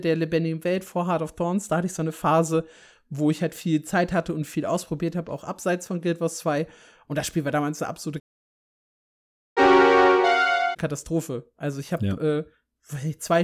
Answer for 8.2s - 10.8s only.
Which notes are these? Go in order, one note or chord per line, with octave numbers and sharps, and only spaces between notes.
C#4 F#4 G4 A#4
F5 F#5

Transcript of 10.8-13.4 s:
Katastrophe. Also ich habe ja. äh, zwei